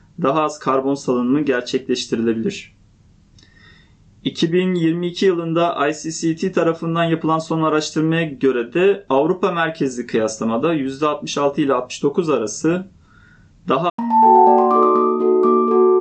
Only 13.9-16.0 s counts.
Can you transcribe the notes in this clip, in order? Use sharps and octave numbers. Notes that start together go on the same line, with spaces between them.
A#3 A#5
A5
F#4 A4 G5
F#5
A#3 D5
C6
D#4 F#4 A4 D6
D#6
A#3 D#6
D#4 F#4 A4
A#3 D6
F#4 A4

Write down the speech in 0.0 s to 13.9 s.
daha az karbon salınımı gerçekleştirilebilir. 2022 yılında ICCT tarafından yapılan son araştırmaya göre de Avrupa merkezli kıyaslamada %66 ile 69 arası daha